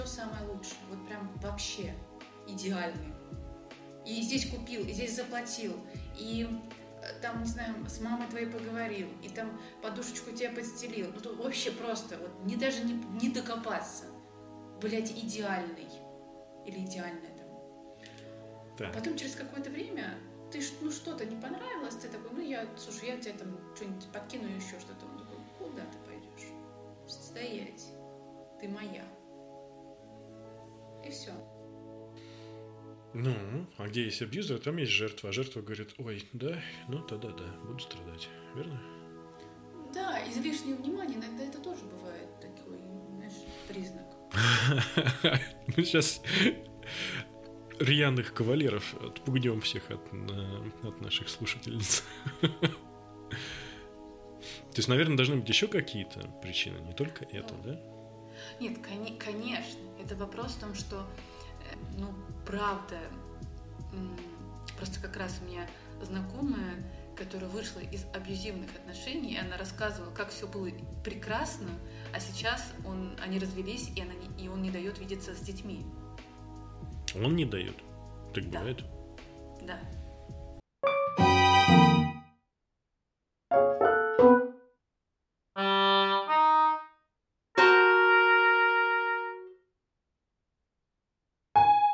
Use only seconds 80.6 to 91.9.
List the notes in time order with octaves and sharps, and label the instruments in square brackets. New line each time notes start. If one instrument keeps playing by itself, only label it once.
[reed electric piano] C#5 D6
[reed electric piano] F#2 F#3 [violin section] G5 B5 D#6
[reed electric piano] F2 D#3 A#3
[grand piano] G#4 C#5 F5
A4 F5 F#6
[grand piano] B3 C4 [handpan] B4
[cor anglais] G3
D#4
[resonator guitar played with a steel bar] F#4 C5 A5 [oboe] A#4
[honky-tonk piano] G#5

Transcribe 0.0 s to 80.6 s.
самое лучшее. Вот прям вообще идеальный. И здесь купил, и здесь заплатил, и э, там, не знаю, с мамой твоей поговорил, и там подушечку тебе подстелил. Ну, тут вообще просто, вот не даже не, не докопаться. Блять, идеальный. Или идеальная так. Потом через какое-то время ты ну что-то не понравилось, ты такой, ну я, слушай, я тебе там что-нибудь подкину еще что-то. Он такой, куда ты пойдешь? Стоять. Ты моя. И все. Ну, а где есть абьюзер, там есть жертва. А жертва говорит, ой, да, ну тогда да, буду страдать. Верно? Да, излишнее внимание, иногда это тоже бывает такой, знаешь, признак. Ну, сейчас рьяных кавалеров отпугнем всех от, от наших слушательниц. То есть, наверное, должны быть еще какие-то причины, не только это, да? Нет, конечно. Это вопрос в том, что, э, ну, правда, просто как раз у меня знакомая, которая вышла из абьюзивных отношений, и она рассказывала, как все было прекрасно, а сейчас он, они развелись, и, она и он не дает видеться с детьми. Он не дает. Так да. бывает? Да.